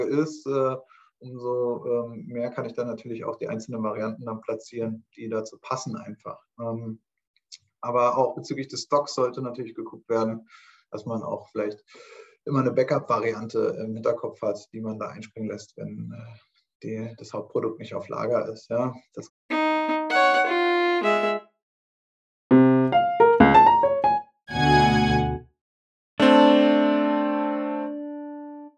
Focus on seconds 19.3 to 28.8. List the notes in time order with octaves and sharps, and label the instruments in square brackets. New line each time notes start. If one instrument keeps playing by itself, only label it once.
[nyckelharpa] D#4
C#5 F#5
F4
G#3 E5
[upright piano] C3
F5
A#4
C#2
A5
A#5
C#5
G#5
[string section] D2 B2 F#5 G#5 G#6
[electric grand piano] A3 C4 [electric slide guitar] D4